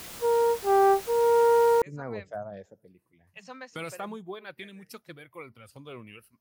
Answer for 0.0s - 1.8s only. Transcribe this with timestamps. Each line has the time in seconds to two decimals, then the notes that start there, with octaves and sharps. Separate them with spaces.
0.23 A#4
0.65 G4
1.08 A#4